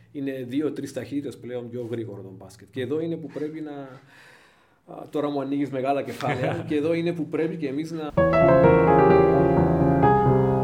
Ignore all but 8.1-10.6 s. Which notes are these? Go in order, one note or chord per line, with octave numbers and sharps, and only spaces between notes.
E2 C#5
E5
C#3 F3
C5
E2 A#4
C#3 F3 G#4
G4
E2 G4
C#3 F3
E2
C#3 F3
C2 G#4
C3 G3